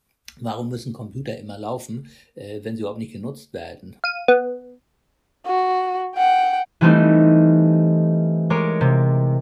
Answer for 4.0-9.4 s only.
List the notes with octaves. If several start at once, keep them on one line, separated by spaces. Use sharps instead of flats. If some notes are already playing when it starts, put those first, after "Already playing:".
F5 D#7
B3
F#4
F#5 G5
E3 G3 A3 C4 D#4
G#3 A#4 C#5 D6
C3